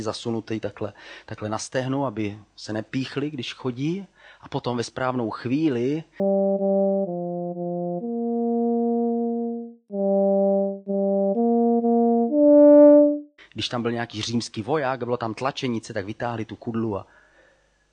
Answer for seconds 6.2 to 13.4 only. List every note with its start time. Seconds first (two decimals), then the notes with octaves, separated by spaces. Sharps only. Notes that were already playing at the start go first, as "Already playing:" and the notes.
Already playing: G3
6.59 G3
7.07 F3
7.54 F3
8.02 A#3
9.92 G3
10.88 G3
11.35 A#3
11.83 A#3
12.31 D4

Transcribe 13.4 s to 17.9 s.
když tam byl nějaký římský voják bylo tam tlačenice, tak vytáhli tu kudlu a